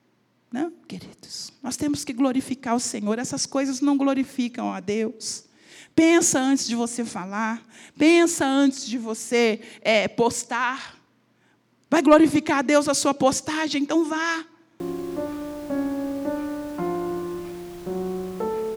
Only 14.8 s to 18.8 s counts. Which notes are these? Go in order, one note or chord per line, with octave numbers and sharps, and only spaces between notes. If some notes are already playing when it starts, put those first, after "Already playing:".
Already playing: F3 C#4 F4 F#4
D4
C#4
D4
F3 F4
F#3 F#4
A3 A4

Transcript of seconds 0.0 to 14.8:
Não, queridos. Nós temos que glorificar o Senhor. Essas coisas não glorificam a Deus. Pensa antes de você falar. Pensa antes de você é, postar. Vai glorificar a Deus a sua postagem? Então vá.